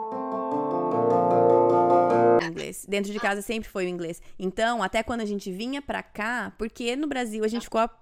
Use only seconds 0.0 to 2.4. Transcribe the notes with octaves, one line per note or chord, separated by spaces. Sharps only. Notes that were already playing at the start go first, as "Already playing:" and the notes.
Already playing: A3
C4
A3
D3
F3
A#2
F3
A#2
F3
F3
F3
A#2